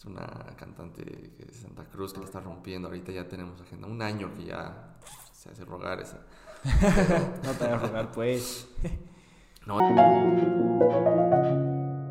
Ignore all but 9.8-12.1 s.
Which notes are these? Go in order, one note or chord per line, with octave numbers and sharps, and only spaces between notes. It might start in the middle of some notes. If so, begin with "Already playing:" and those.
Already playing: F#3 F#5 A#5
A#2
F5 G#5
F#3
F3
F3
A#2
A#2 B4
F3 C#5
D#5
F3 F5
C#3 D#5 F#5
C#3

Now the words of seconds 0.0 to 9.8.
una cantante de Santa Cruz que la está rompiendo. Ahorita ya tenemos agenda. Un año que ya se hace rogar esa. no te voy a rogar, pues. no,